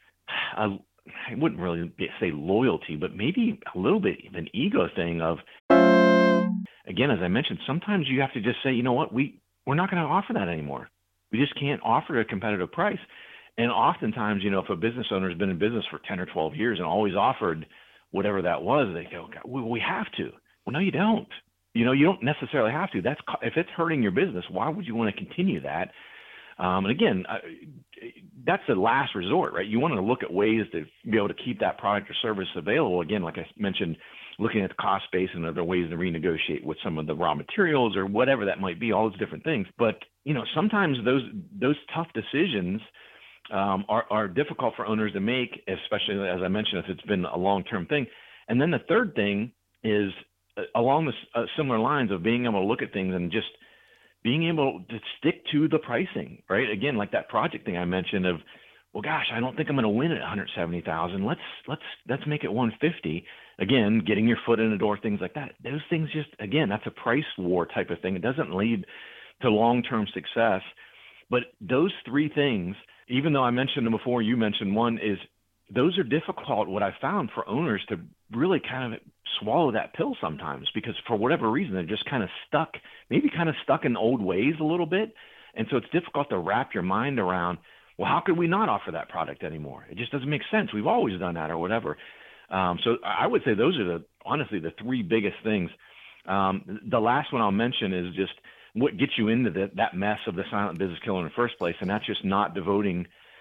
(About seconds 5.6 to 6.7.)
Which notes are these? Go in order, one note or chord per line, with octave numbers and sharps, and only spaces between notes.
F#3 A3 C#4 F4 C5 E5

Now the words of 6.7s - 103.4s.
again, as I mentioned, sometimes you have to just say, you know what, we, we're not going to offer that anymore. We just can't offer a competitive price. And oftentimes, you know, if a business owner has been in business for 10 or 12 years and always offered whatever that was, they go, we, we have to. Well, no, you don't. You know, you don't necessarily have to. That's if it's hurting your business, why would you want to continue that? Um, and again, uh, that's the last resort, right? You want to look at ways to be able to keep that product or service available. Again, like I mentioned, looking at the cost base and other ways to renegotiate with some of the raw materials or whatever that might be, all those different things. But you know, sometimes those those tough decisions um, are are difficult for owners to make, especially as I mentioned, if it's been a long term thing. And then the third thing is uh, along the uh, similar lines of being able to look at things and just being able to stick to the pricing, right? Again, like that project thing I mentioned of, well, gosh, I don't think I'm going to win at 170,000. Let's let's let's make it 150. Again, getting your foot in the door, things like that. Those things just again, that's a price war type of thing. It doesn't lead to long-term success. But those three things, even though I mentioned them before, you mentioned one is those are difficult. What I found for owners to really kind of swallow that pill sometimes because for whatever reason they're just kind of stuck, maybe kind of stuck in old ways a little bit. And so it's difficult to wrap your mind around, well, how could we not offer that product anymore? It just doesn't make sense. We've always done that or whatever. Um, so I would say those are the honestly the three biggest things. Um, the last one I'll mention is just what gets you into the, that mess of the silent business killer in the first place, and that's just not devoting,